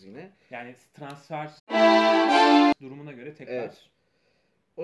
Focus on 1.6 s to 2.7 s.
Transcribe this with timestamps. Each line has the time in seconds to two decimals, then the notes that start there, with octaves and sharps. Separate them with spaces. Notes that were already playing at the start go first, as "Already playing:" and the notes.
1.71 A3 E4 G4
2.29 D4 F4 G4 A4 G5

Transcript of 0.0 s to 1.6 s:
yine. Yani transfer